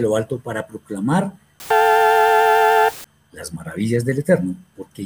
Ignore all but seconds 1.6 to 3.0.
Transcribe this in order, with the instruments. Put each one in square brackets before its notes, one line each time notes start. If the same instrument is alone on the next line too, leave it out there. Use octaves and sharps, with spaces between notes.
[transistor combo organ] A4 F5 G5 A5